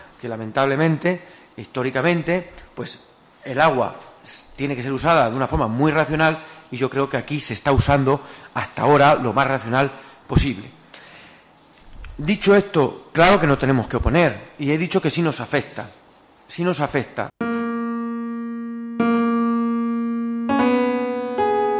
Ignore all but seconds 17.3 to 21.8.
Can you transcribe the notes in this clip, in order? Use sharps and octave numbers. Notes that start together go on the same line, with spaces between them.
A#3
A#3
C#4
B3
G#4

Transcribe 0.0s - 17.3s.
que lamentablemente, históricamente, pues el agua tiene que ser usada de una forma muy racional y yo creo que aquí se está usando hasta ahora lo más racional posible. Dicho esto, claro que no tenemos que oponer y he dicho que sí nos afecta. Sí nos afecta.